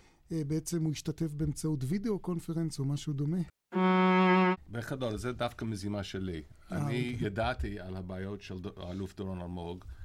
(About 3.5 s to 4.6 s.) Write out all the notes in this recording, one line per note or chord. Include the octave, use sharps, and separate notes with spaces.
F#3